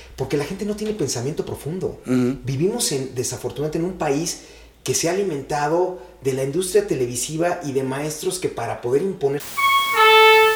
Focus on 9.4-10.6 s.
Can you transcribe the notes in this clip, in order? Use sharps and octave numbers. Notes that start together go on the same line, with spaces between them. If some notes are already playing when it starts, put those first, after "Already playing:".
C#6
A4